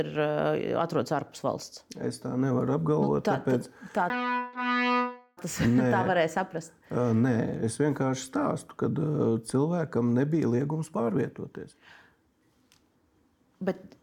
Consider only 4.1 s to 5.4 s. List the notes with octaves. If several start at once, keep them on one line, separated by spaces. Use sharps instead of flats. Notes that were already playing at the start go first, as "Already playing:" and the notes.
Already playing: B3
B3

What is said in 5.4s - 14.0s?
tas, nē, tā varēja saprast. Nē, es vienkārši stāstu, ka cilvēkam nebija liegums pārvietoties. Bet